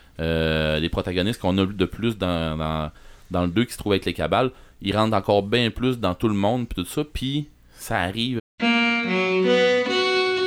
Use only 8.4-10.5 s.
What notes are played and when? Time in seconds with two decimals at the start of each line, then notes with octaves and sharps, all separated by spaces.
8.61 A#3
9.08 F#3
9.47 B3
9.90 F#4